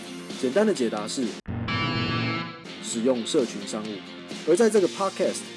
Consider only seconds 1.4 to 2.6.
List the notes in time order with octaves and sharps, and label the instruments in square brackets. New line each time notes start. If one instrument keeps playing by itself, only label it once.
[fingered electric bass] F#2 A#2
[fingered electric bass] G#2 B2 [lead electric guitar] E3
[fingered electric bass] B2 D#3
G#2 B2
A#2 C#3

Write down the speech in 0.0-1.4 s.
简单的解答是